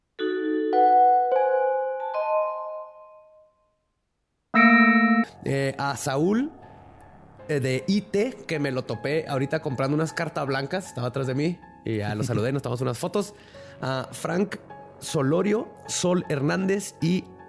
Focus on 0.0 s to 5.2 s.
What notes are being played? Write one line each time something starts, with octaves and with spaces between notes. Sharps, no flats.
D#4 F#4 A4
B4 F#5
C5 G#5
A5
D#5 C6
A3 A#3 E6 A#6 C#7 D7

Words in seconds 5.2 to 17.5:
Eh, a Saúl eh, de IT, que me lo topé ahorita comprando unas cartas blancas. Estaba atrás de mí y ya lo saludé. Nos tomamos unas fotos. A Frank Solorio, Sol Hernández y